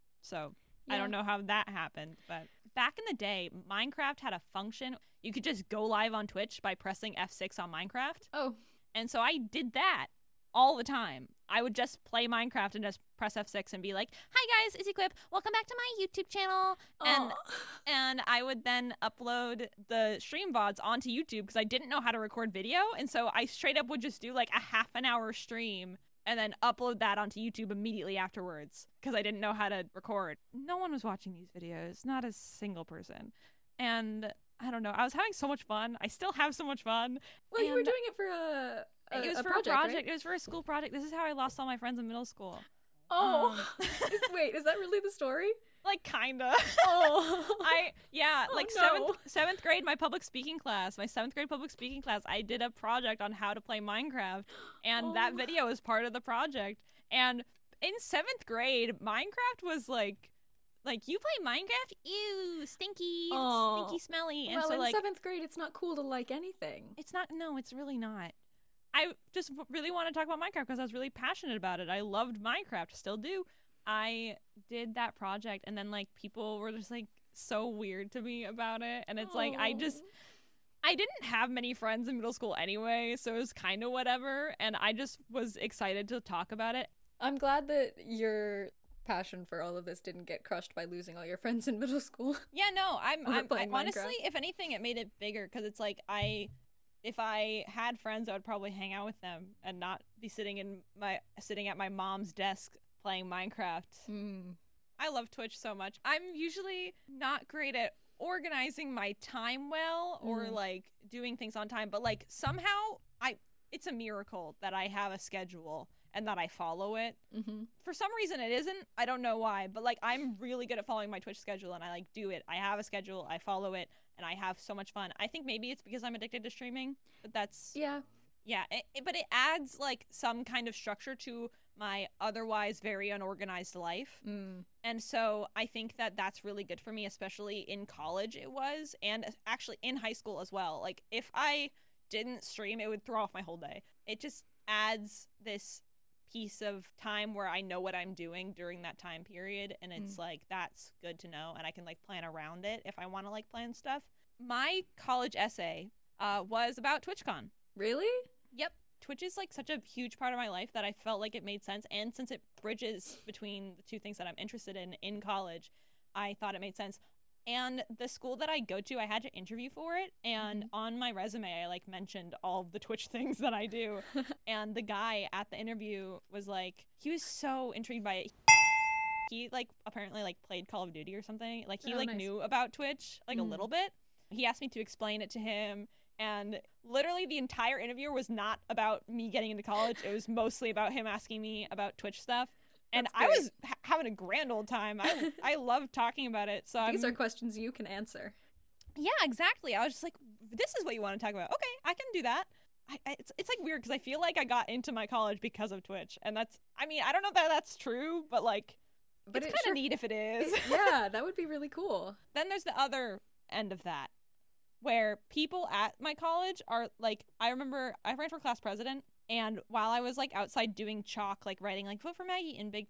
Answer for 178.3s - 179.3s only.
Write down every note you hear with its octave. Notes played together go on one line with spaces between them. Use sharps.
A5 C7 E7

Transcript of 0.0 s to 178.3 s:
So I don't know how that happened, but back in the day, Minecraft had a function. You could just go live on Twitch by pressing F6 on Minecraft. Oh. And so I did that all the time. I would just play Minecraft and just press F6 and be like, "Hi guys, it's Equip. Welcome back to my YouTube channel." And and I would then upload the stream VODs onto YouTube because I didn't know how to record video, and so I straight up would just do like a half an hour stream and then upload that onto YouTube immediately afterwards because I didn't know how to record. No one was watching these videos, not a single person. And I don't know, I was having so much fun. I still have so much fun. well, you were doing it for a. it was for project, a right? project. It was for a school project. This is how I lost all my friends in middle school. Oh. Um, Is- wait, is that really the story? like kinda. Oh. I yeah, Oh, like no. seventh seventh grade, my public speaking class, my seventh grade public speaking class, I did a project on how to play Minecraft, and that Oh. video was part of the project. And in seventh grade, Minecraft was like. Like you play Minecraft, ew, stinky, Oh. stinky, smelly, and well, so in like seventh grade, it's not cool to like anything. It's not. No, it's really not. I just really want to talk about Minecraft because I was really passionate about it. I loved Minecraft, still do. I did that project, and then like people were just like so weird to me about it, and it's like I just I didn't have many friends in middle school anyway, so it was kind of whatever, and I just was excited to talk about it. I'm glad that your passion for all of this didn't get crushed by losing all your friends in middle school. Yeah, no, I'm, I'm I, honestly, if anything, it made it bigger because it's like I, if I had friends, I would probably hang out with them and not be sitting in my sitting at my mom's desk playing Minecraft. Hmm. I love Twitch so much. I'm usually not great at organizing my time well or Mm. like doing things on time, but like somehow I, it's a miracle that I have a schedule and that I follow it Mm-hmm. for some reason it isn't i don't know why but like i'm really good at following my twitch schedule and i like do it i have a schedule i follow it and i have so much fun i think maybe it's because i'm addicted to streaming but that's Yeah. yeah it, it- but it adds like some kind of structure to my otherwise very unorganized life Mm. and so i think that that's really good for me especially in college it was and actually in high school as well like if i didn't stream it would throw off my whole day it just adds this piece of time where i know what i'm doing during that time period and it's like that's good to know and i can like plan around it if i want to like plan stuff my college essay uh, was about twitchcon Really? Yep. Twitch is like such a huge part of my life that I felt like it made sense. And since it bridges between the two things that I'm interested in in college, I thought it made sense. And the school that I go to, I had to interview for it. And on my resume, I like mentioned all of the Twitch things that I do. and the guy at the interview was like, he was so intrigued by it.